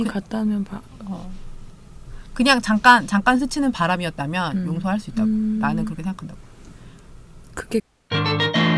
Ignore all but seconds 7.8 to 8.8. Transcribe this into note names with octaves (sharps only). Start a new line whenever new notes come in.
G#2 D#3 D4 A#4
A4
A#4
E3 A3 D4 F4 D#5